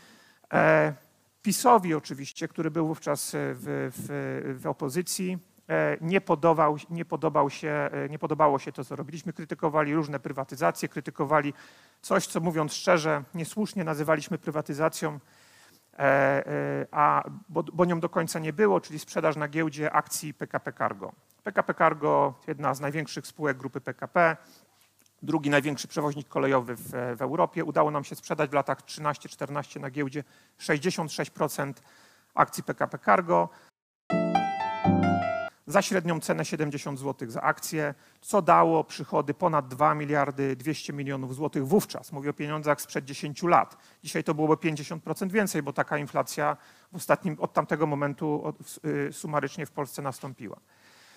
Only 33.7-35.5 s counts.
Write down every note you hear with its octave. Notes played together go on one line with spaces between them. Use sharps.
F3 A3 D4 A4 E5
G5
A5
G2 F3 C4 G5
F5
E5